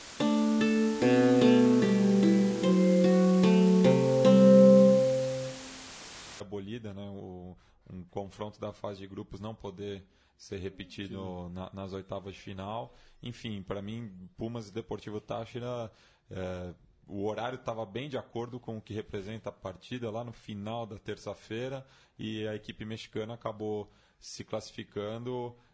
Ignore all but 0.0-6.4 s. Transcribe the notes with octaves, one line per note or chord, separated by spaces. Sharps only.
A3 D4
A4
B2 C4
A3 B3
G3 G4
E4
F#3 C5
F#4
A3
C3
G3 C4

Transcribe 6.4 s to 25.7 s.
abolida, né? O, um confronto da fase de grupos não poder ser repetido na, nas oitavas de final. Enfim, para mim, Pumas e Deportivo Táchira é, o horário estava bem de acordo com o que representa a partida lá no final da terça-feira e a equipe mexicana acabou se classificando,